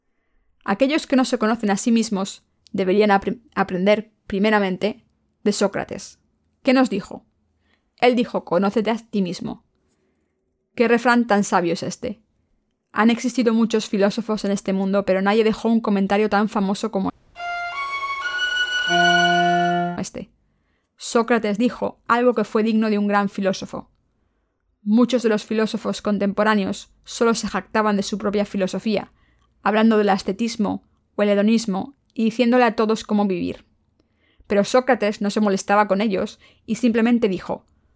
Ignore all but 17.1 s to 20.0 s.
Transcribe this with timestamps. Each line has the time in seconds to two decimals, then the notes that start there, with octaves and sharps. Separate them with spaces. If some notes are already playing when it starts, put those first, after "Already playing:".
17.37 F5
17.74 C#6
18.23 F#6
18.90 F3